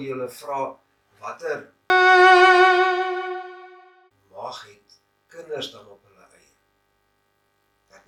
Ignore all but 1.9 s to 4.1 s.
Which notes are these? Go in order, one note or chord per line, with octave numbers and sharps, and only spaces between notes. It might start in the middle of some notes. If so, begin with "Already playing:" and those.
Already playing: F#4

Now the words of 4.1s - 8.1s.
mag het kinders dan op hulle eie? Ek